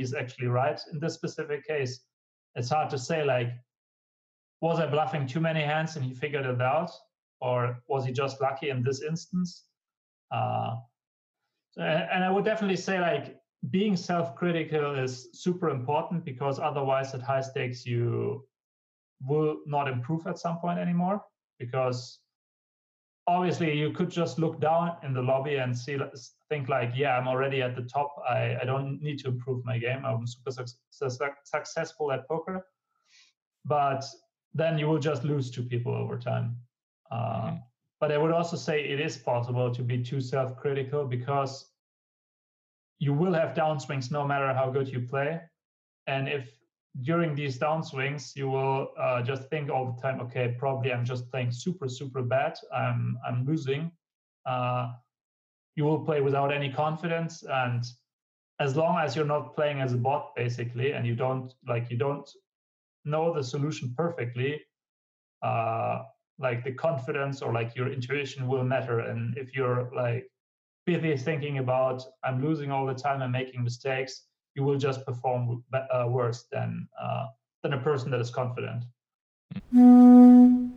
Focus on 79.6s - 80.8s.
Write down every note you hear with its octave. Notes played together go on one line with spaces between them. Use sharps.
B3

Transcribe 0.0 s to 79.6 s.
he's actually right in this specific case. It's hard to say like was I bluffing too many hands and he figured it out, or was he just lucky in this instance? Uh, and I would definitely say like being self-critical is super important because otherwise at high stakes you will not improve at some point anymore because obviously you could just look down in the lobby and see think like yeah i'm already at the top i, I don't need to improve my game i'm super su- successful at poker but then you will just lose to people over time uh, mm-hmm. But I would also say it is possible to be too self critical because you will have downswings no matter how good you play. And if during these downswings you will uh, just think all the time, okay, probably I'm just playing super, super bad, I'm, I'm losing, uh, you will play without any confidence. And as long as you're not playing as a bot, basically, and you don't like, you don't know the solution perfectly, uh, like the confidence or like your intuition will matter. And if you're like busy thinking about i'm losing all the time I'm making mistakes you will just perform uh, worse than uh, than a person that is confident mm-hmm.